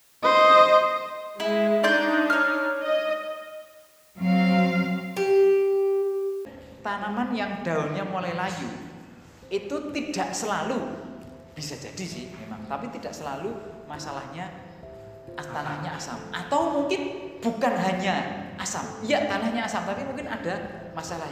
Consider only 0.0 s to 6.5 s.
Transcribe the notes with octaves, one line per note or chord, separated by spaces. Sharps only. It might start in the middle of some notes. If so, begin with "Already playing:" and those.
C5 D#5
G#3 E4
D4 D#4 D5 C6 G6
C#5 F6
D#5
F#3 C4 F5
G4